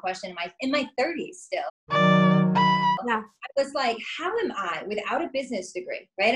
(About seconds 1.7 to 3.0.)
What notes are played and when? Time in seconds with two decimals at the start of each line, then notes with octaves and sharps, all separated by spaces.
1.91 D#3 F#3 D5
2.55 B5